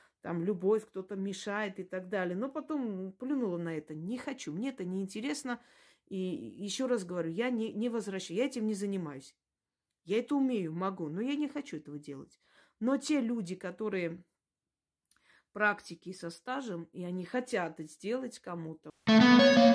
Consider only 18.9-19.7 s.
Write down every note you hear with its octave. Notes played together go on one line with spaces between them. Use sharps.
A3
B3
C#5
A#3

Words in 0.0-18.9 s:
там любовь, кто-то мешает и так далее. Но потом плюнула на это. Не хочу, мне это не интересно. И еще раз говорю, я не, не возвращаю, я этим не занимаюсь. Я это умею, могу, но я не хочу этого делать. Но те люди, которые практики со стажем, и они хотят сделать кому-то.